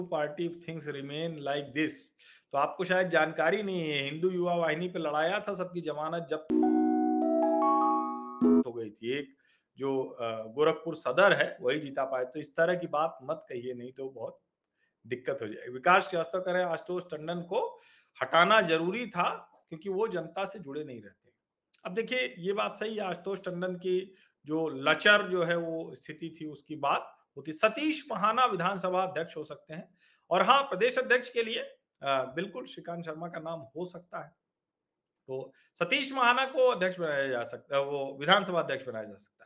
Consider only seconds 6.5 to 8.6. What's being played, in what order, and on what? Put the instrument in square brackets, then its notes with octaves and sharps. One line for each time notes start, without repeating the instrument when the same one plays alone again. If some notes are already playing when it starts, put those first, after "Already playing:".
Already playing: [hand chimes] B3 D#4 F#4
F#5
E5
G#5
C#6
D#6
B3 E4 G#4